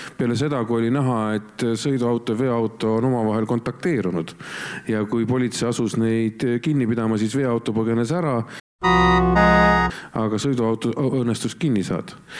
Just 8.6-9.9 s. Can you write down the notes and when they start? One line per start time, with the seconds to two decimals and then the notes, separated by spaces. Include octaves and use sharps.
8.84 C2 F3 F#4 A#5 B5 D#6
9.35 G#3 G#4 F#5 A#5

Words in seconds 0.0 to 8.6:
peale seda, kui oli näha, et sõiduauto ja veoauto on omavahel kontakteerunud. ja kui politsei asus neid kinni pidama, siis veoauto põgenes ära,